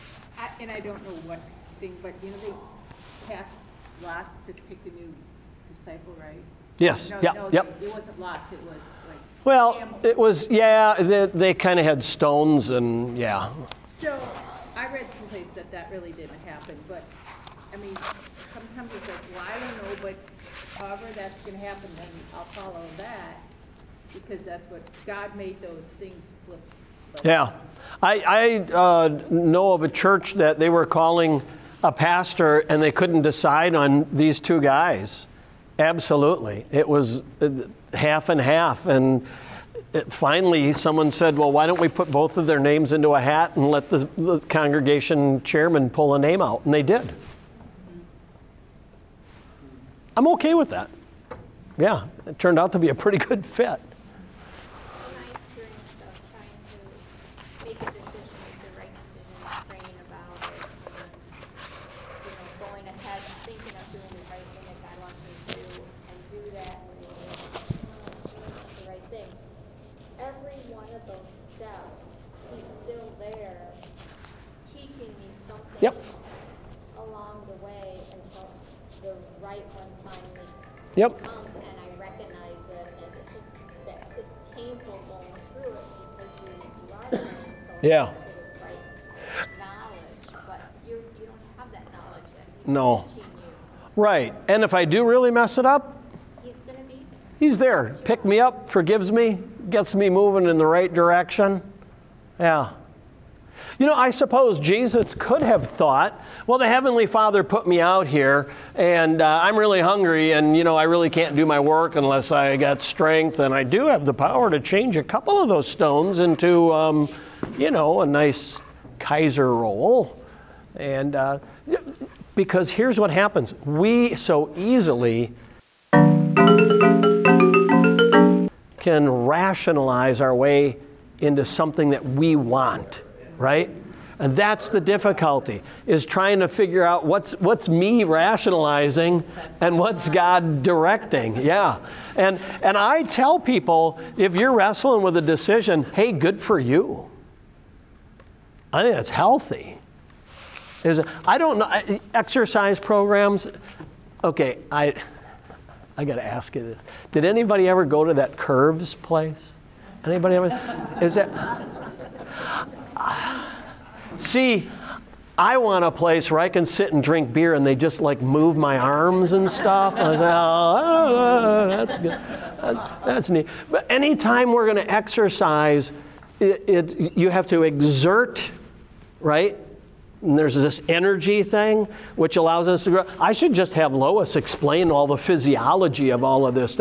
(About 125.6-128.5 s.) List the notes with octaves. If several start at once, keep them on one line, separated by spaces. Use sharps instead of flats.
D#3 F#3 A#3 D4
F3 A3 C#4 G4
G#4
A4
G#4
F3 A3 C#4 G4
G#4
F3 A#3 C#4 G4
F#4
G4
F3 A#3 C#4
A4
A#4
F#3 B3 D4 G#4